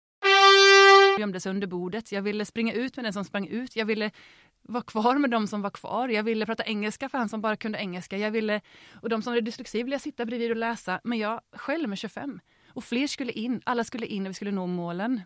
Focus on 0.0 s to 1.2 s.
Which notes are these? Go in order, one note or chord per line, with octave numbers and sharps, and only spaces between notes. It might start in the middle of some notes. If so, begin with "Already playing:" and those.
G4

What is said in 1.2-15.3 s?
gömde sig under bordet. Jag ville springa ut med den som sprang ut. Jag ville vara kvar med de som var kvar. Jag ville prata engelska för han som bara kunde engelska. Jag ville, och de som hade dyslexi ville jag sitta bredvid och läsa. Men jag själv med 25. Och fler skulle in. Alla skulle in och vi skulle nå målen.